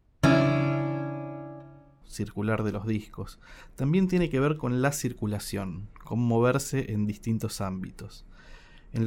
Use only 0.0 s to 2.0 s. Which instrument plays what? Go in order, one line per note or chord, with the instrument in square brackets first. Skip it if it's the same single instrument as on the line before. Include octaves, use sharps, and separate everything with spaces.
[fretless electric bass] C#3 E3 F#3 [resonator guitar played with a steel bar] C#4 D4 E4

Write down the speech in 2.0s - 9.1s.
circular de los discos, también tiene que ver con la circulación, con moverse en distintos ámbitos. En